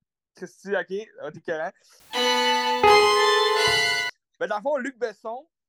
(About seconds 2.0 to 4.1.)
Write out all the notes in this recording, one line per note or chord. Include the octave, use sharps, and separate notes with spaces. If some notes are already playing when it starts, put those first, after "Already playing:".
B3 A5 B5
G#4 B4 C6
A4 A6
F5 B5 F#6